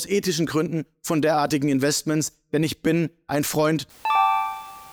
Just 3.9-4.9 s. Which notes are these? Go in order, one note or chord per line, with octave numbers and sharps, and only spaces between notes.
A5
D6
G5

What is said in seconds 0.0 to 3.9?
ethischen Gründen von derartigen Investments, denn ich bin ein Freund